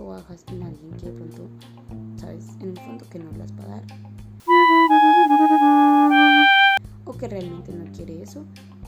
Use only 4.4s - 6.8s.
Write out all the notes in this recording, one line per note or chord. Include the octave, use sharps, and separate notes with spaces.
F4 B5
E4
D#4 G#5
D#4
F4
D#4
D4 G#5
D#4
D#4
D4
G5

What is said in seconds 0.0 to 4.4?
o bajas en alguien que de pronto, sabes, en el fondo que no las va dar